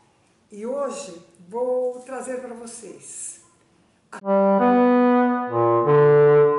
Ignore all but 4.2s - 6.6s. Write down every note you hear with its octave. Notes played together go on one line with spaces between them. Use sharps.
G3
B3
A#2
D3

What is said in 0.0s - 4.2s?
e hoje vou trazer para vocês a